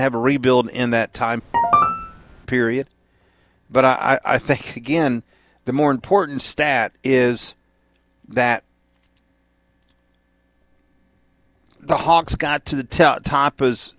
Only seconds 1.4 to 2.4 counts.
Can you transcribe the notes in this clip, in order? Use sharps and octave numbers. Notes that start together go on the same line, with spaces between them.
A#5
F5
D6
E6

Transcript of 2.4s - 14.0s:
period, but I, I think, again, the more important stat is that the Hawks got to the top as